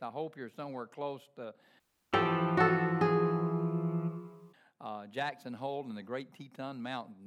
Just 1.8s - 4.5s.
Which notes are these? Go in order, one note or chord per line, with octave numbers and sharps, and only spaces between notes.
E3 F3 G4 A4 G5
F#4 A4
G#4